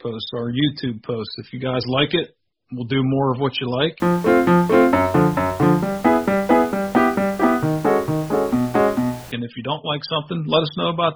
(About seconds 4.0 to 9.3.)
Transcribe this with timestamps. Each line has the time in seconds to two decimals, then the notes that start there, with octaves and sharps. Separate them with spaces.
4.02 F3
4.24 A3 C4 F4
4.47 F3
4.69 A3 C4 F4
4.93 F#2
5.14 D3 F3
5.37 F#2
5.60 D3 F3
5.82 G3
6.04 B3 E4 G#4 B4
6.27 G3
6.49 B3 E4 G#4 B4
6.73 G3
6.95 B3 E4 G4
7.17 G3
7.39 B3 E4 G4
7.62 D#3
7.84 G#3 C#4 F#4 A4
8.08 D#3
8.30 G#3 C#4 F#4 A4
8.52 B2
8.74 G#3 C#4 F#4
8.97 B2